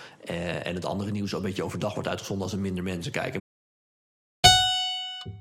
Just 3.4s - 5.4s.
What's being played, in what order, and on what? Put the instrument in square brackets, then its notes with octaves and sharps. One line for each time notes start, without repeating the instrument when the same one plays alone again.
[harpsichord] F#5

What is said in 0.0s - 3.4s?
Eh, en het andere nieuws een beetje overdag wordt uitgezonden als er minder mensen kijken.